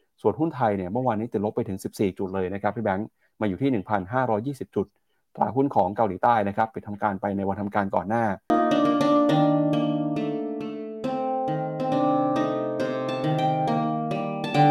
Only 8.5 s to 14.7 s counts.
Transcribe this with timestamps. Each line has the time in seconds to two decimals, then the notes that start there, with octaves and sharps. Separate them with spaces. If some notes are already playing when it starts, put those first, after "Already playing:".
Already playing: A#3 D#4 F4
8.71 D4
8.85 A#3
9.01 D4
9.29 D#3 D4
9.73 A#3
10.16 A3
10.61 A3
11.04 A3 C4
11.48 D#3
11.80 C4
11.92 C3 D4
12.36 A3 D#4
12.80 C3 C5
13.09 A5
13.24 D#3
13.38 G5
13.67 A#3
14.11 G3
14.44 A5
14.54 D3 G5